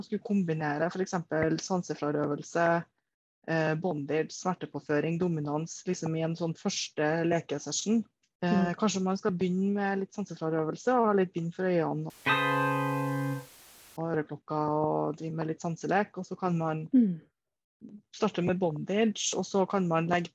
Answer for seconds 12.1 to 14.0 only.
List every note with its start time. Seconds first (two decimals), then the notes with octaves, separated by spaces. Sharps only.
12.26 C#3 B4 C5 A5 D#6